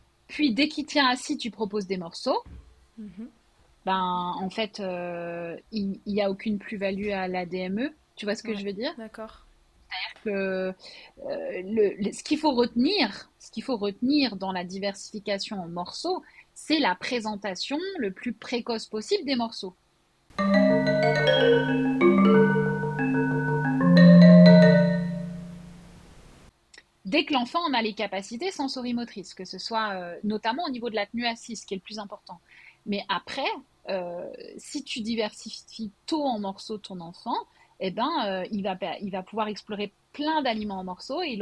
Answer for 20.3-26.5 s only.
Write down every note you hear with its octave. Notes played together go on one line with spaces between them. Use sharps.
G3 D5
C4 D#5
D3
D3 D#5
D3 F5
D3 D5
C5
C4 A#4
D3
C4
C4
G3 F4
G3
A4
D3
D3
D3
D3
C4
D3
D3
D3
C4
F3
F3 D5
F3
D#5
F3
D3 D#5
D3 D5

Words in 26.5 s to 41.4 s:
Dès que l'enfant en a les capacités sensorimotrices, que ce soit euh, notamment au niveau de la tenue assise, qui est le plus important. Mais après, euh, si tu diversifies tôt en morceaux ton enfant, eh ben, euh, il, va, il va pouvoir explorer plein d'aliments en morceaux et il